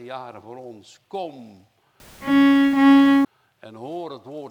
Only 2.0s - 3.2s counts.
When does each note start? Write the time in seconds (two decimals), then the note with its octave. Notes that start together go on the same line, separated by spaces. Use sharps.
2.24 C#4
2.76 C#4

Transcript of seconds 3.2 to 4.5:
en hoor het woord